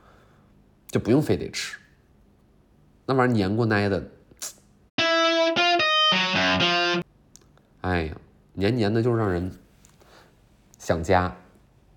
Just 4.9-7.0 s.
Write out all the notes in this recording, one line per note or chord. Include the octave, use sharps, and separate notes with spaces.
E4
F4
D#5
F#3
F#2
F3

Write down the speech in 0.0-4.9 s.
就不用非得吃，那玩意儿黏过奶的，